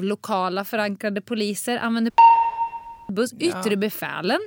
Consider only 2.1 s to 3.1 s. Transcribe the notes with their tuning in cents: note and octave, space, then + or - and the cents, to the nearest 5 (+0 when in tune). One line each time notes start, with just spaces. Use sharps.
A#5 -20